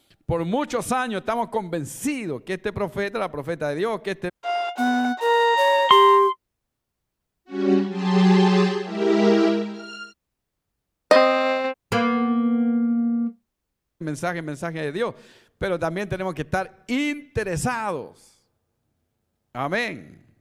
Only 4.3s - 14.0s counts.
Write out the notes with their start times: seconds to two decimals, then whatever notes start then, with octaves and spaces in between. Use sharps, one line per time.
4.45 F5
4.78 B3 F#5
5.21 A#4 A#5
5.57 C#5
5.91 G4 C6
7.45 G3 C#4 F#4
7.88 F#3 G4 G#4 G5 A5 C6
8.83 G#3 E4 G4 A#4 E5
9.70 F6
11.11 C4 D#5
11.92 A#3 B3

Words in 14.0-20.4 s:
mensaje es mensaje de Dios, pero también tenemos que estar interesados. Amén.